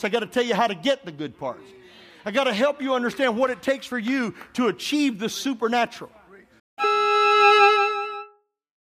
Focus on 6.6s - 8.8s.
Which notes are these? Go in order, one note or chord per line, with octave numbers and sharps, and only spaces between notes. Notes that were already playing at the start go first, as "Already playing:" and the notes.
G#4 E6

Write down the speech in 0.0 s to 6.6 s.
I got to tell you how to get the good parts. I got to help you understand what it takes for you to achieve the supernatural.